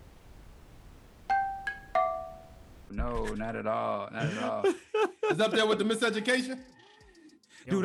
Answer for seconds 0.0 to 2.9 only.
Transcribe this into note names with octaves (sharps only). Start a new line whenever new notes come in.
G5 G6
G#6
E5 F#5 D6